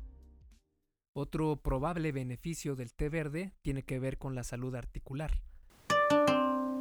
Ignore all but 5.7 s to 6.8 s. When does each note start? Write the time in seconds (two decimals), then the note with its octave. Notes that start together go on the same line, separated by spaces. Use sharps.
5.90 D5
6.10 D4
6.27 C4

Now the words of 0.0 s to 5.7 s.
Otro probable beneficio del té verde tiene que ver con la salud articular.